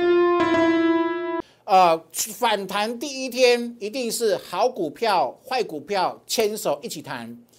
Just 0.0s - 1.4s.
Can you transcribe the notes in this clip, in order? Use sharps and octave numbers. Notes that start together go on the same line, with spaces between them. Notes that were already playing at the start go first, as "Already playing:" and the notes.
Already playing: F4
E4
E4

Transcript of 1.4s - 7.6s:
呃，反弹第一天一定是好股票、坏股票牵手一起谈，